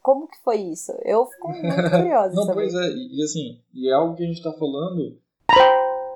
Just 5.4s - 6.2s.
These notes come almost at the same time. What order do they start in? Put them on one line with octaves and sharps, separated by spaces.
A#5 B5 C5 G5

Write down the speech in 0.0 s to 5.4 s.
Como que foi isso? Eu fico muito curiosa. não, pois é, e, e, assim, e é algo que a gente está falando,